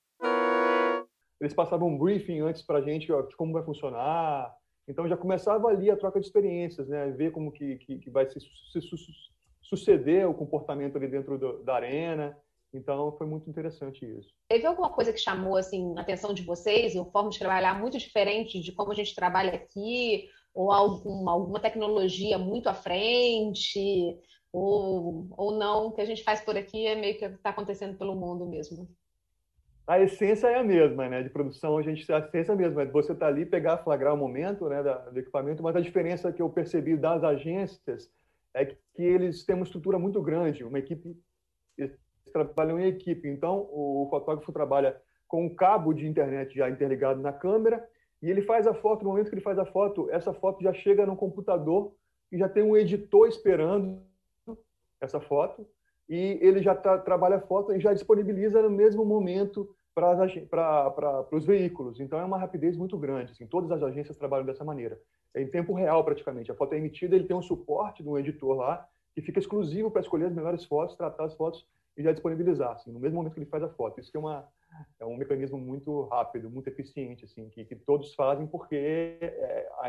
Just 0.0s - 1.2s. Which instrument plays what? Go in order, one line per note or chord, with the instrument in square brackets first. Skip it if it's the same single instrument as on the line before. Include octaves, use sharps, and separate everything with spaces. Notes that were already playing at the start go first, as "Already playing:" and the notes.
[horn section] B3 E4 F4 A#4 B4 C#5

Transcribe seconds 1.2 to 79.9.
Eles passavam um briefing antes para a gente ó, de como vai funcionar, então já começava ali a troca de experiências, né? Ver como que, que, que vai se, se, suceder o comportamento ali dentro do, da arena. Então foi muito interessante isso. Teve alguma coisa que chamou assim a atenção de vocês, uma forma de trabalhar muito diferente de como a gente trabalha aqui, ou alguma, alguma tecnologia muito à frente, ou, ou não, o que a gente faz por aqui é meio que está acontecendo pelo mundo mesmo? a essência é a mesma, né? De produção, a gente a essência é a mesma. Você tá ali, pegar, flagrar o momento, né, da, do equipamento, mas a diferença que eu percebi das agências é que, que eles têm uma estrutura muito grande, uma equipe, eles trabalham em equipe. Então, o fotógrafo trabalha com um cabo de internet já interligado na câmera e ele faz a foto, no momento que ele faz a foto, essa foto já chega no computador e já tem um editor esperando essa foto e ele já tá, trabalha a foto e já disponibiliza no mesmo momento para os veículos. Então é uma rapidez muito grande. Assim, todas as agências trabalham dessa maneira. É em tempo real praticamente. A foto é emitida, ele tem um suporte de um editor lá que fica exclusivo para escolher as melhores fotos, tratar as fotos e já disponibilizar, assim, no mesmo momento que ele faz a foto. Isso é, uma, é um mecanismo muito rápido, muito eficiente, assim, que, que todos fazem porque é, a